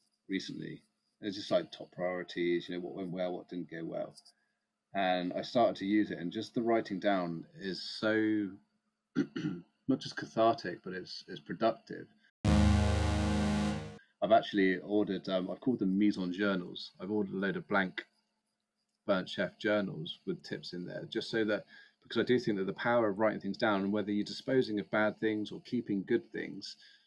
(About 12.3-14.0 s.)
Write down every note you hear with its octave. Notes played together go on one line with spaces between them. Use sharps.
D#2 G#2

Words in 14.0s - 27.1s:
I've actually ordered. Um, I've called them mise en journals. I've ordered a load of blank burnt chef journals with tips in there, just so that because I do think that the power of writing things down, and whether you're disposing of bad things or keeping good things,